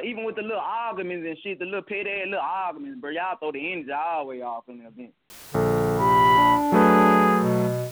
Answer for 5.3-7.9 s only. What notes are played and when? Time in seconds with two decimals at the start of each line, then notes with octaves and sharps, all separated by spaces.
5.54 A#1 D3
6.00 C3 B5
6.38 D4
6.72 F#3 A3 G#4 B4
7.41 B2